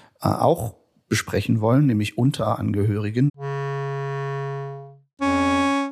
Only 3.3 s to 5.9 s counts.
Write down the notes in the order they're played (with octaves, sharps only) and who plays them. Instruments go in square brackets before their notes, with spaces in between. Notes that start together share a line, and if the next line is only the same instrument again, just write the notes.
[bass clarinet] C#3
[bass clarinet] F2 [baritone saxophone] C#4